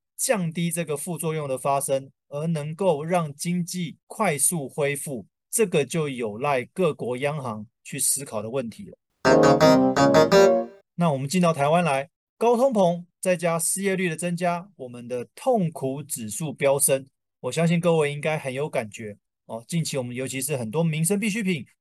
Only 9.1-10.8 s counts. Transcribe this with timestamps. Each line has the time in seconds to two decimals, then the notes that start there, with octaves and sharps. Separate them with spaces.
9.25 C3 D#3 A#3 C#4 G#4 C5
9.43 C#3
9.60 C3 D#3 G3 C4
9.97 A#2 C#3 G#3 C#4
10.15 D#3
10.31 G3 A#3 F4 A#4 C#5